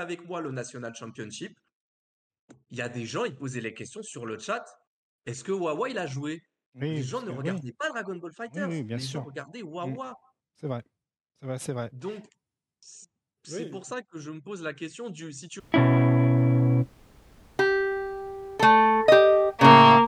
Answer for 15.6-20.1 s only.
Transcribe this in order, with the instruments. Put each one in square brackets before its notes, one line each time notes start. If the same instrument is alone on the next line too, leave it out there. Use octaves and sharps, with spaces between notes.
[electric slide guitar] B2 C#4 E4
[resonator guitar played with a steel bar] G4
A3 A4
G4 D#5
[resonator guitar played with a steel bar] A2 C#3 [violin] A#3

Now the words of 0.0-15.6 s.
avec moi le National Championship, il y a des gens, ils posaient les questions sur le chat. Est-ce que Wawa, il a joué? Oui, Les gens ne regardaient oui, pas Dragon Ball Fighters. oui, bien les sûr. gens regardaient Wawa. c'est vrai. C'est vrai, c'est vrai. Donc, c'est Oui. pour ça que je me pose la question du, si tu